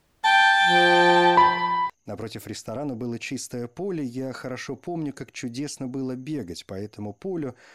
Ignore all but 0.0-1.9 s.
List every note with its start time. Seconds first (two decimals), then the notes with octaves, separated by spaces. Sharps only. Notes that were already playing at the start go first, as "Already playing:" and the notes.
0.24 G5 A5
0.61 F3
1.37 B5